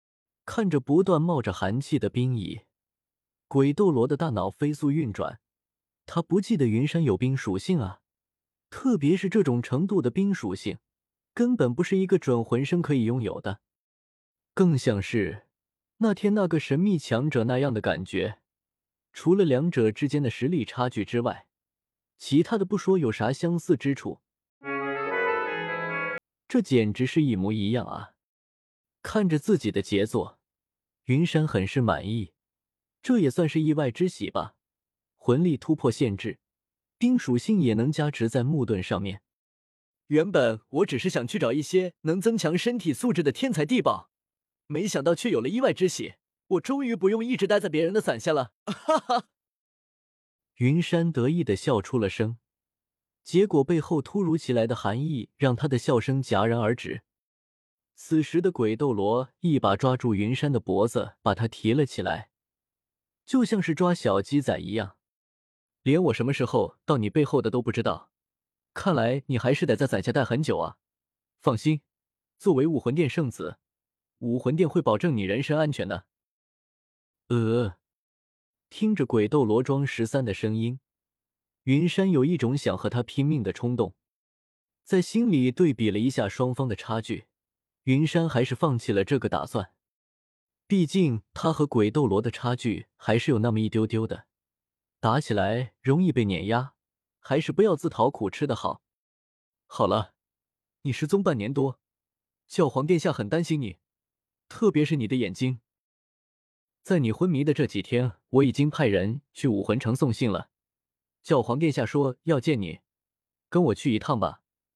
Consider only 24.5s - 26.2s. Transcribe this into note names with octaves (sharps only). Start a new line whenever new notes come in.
C#3 C#4
G#4
C#3
A4
F#2
B4
G#2 A4
E3 G#4
G#2 E4
E3 C#4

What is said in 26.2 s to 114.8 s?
这简直是一模一样啊！看着自己的杰作，云山很是满意，这也算是意外之喜吧。魂力突破限制，冰属性也能加持在木盾上面。原本我只是想去找一些能增强身体素质的天才地宝，没想到却有了意外之喜。我终于不用一直待在别人的伞下了， 哈哈！云山得意的笑出了声，结果背后突如其来的寒意让他的笑声戛然而止。此时的鬼斗罗一把抓住云山的脖子，把他提了起来，就像是抓小鸡仔一样。连我什么时候到你背后的都不知道，看来你还是得在伞下待很久啊！放心，作为武魂殿圣子，武魂殿会保证你人身安全的。呃，听着鬼斗罗庄十三的声音，云山有一种想和他拼命的冲动，在心里对比了一下双方的差距，云山还是放弃了这个打算。毕竟他和鬼斗罗的差距还是有那么一丢丢的。打起来容易被碾压，还是不要自讨苦吃的好。好了，你失踪半年多，教皇殿下很担心你，特别是你的眼睛。在你昏迷的这几天，我已经派人去武魂城送信了。教皇殿下说要见你，跟我去一趟吧。